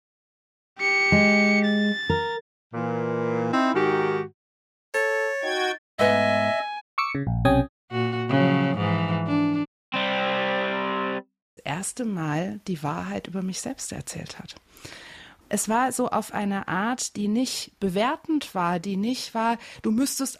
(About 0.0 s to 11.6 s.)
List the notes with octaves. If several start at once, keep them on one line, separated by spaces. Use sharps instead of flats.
G4 C#7
G#3
A6
A#4
A#2 E3
C4 D#4 E4
G#2 D#3 F#4 G4
A4 C#5 A6
D#4 F#4 G5 G#6
G#2 B3 D#5 E5 G#5
C#6 D6 E6 C#7
C#3
A#1
B1 C3 C#4 G5 G#5 D#6
A#2 F#4
C#3 F3 F#3
G#2 E3 F3
D4
G3 C4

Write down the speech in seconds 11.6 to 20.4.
erste Mal die Wahrheit über mich selbst erzählt hat. Es war so auf eine Art, die nicht bewertend war, die nicht war, du müsstest